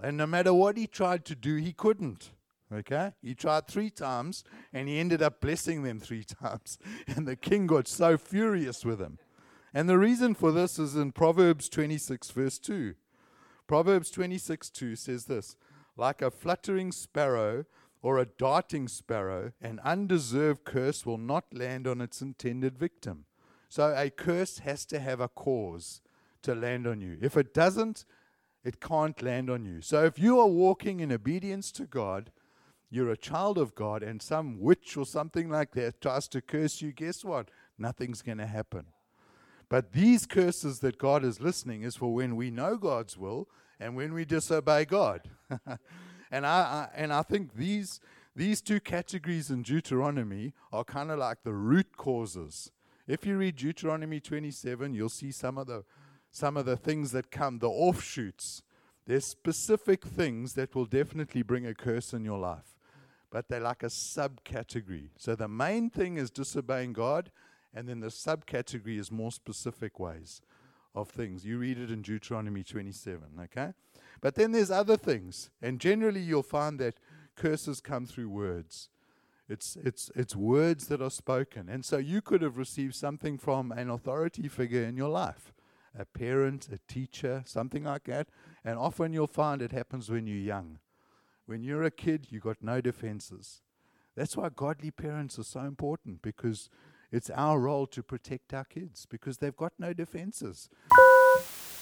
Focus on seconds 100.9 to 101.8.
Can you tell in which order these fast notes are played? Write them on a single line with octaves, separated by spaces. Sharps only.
B5 F#6 C5